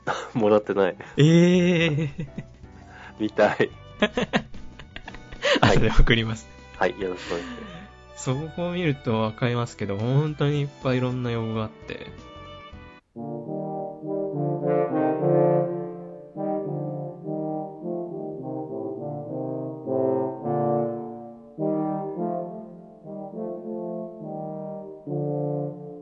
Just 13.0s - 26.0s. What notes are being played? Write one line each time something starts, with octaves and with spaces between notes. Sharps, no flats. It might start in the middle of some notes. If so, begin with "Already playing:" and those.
A#2 D3
D#3 G3
D#3 G3
D3 F3
D3 F3
C3 D#3
D3 F3
D#3 G3
D3 F3
D#3 G3
F3 A3
D#3 G3
C3 D#3
A2 C3
A#2 D3
C3 D#3
A2 C3
A#2 D3
D#3 G3
F3 A3
D#3 G3
F3 A3
F3 A3
D#3 G3
D3 F3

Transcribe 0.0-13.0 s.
もらってない。ええー。見たい。後で送ります。はい、よろしくお願いします。そこを見るとわかりますけど、本当にいっぱいいろんな用語があって、